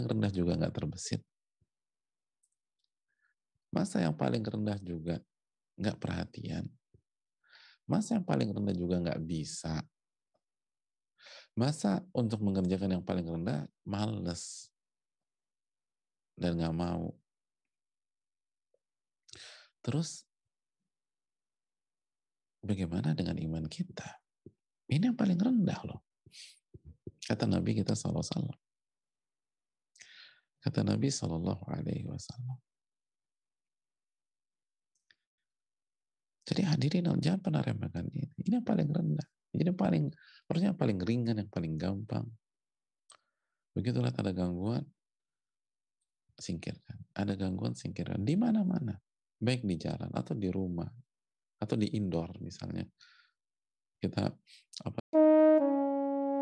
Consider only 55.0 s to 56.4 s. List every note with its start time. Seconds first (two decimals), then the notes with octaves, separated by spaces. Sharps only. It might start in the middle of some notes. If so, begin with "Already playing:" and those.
55.14 D#4
55.60 C#4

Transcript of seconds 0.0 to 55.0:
rendah juga nggak terbesit? Masa yang paling rendah juga nggak perhatian? Masa yang paling rendah juga nggak bisa? Masa untuk mengerjakan yang paling rendah males dan nggak mau? Terus bagaimana dengan iman kita? Ini yang paling rendah loh. Kata Nabi kita SAW. Kata Nabi Sallallahu Alaihi Wasallam. Jadi hadirin jangan pernah remehkan ini. Ini yang paling rendah. Ini yang paling, harusnya yang paling ringan, yang paling gampang. Begitulah ada gangguan, singkirkan. Ada gangguan, singkirkan. Di mana-mana. Baik di jalan, atau di rumah, atau di indoor misalnya. Kita, apa